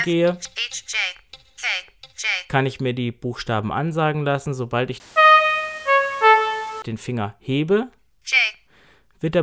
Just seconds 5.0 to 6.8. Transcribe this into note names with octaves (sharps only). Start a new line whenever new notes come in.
D#5
C#5
A4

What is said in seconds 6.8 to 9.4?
den Finger hebe, wird der